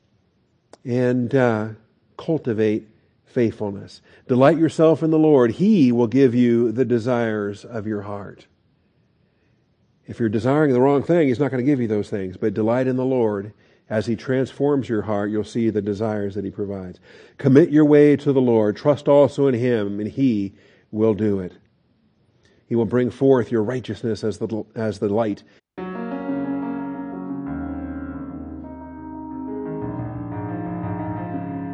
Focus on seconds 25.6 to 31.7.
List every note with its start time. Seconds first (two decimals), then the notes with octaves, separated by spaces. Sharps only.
25.78 F#3
25.95 A#3
26.11 C#4
26.28 C#3
26.44 C#4
26.62 A#3
26.79 A#3
26.95 C#3
27.12 F#3
27.29 C#3
27.46 D#2
27.63 C4
27.79 C4
27.96 C#3
28.14 D#2
28.30 D#2
28.47 C3
28.64 D#4
28.81 D#4
28.98 C3
29.15 D#4
29.31 C3
29.48 G#3
29.65 D#3
29.82 A#1
29.99 A#1
30.15 A#1
30.32 G#2
30.49 F3
30.66 A#1
30.83 G#2
30.99 G#2
31.16 F3
31.34 C#3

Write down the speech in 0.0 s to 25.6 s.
And uh, cultivate faithfulness. Delight yourself in the Lord. He will give you the desires of your heart. If you're desiring the wrong thing, He's not going to give you those things. But delight in the Lord. As He transforms your heart, you'll see the desires that He provides. Commit your way to the Lord. Trust also in Him, and He will do it. He will bring forth your righteousness as the, as the light,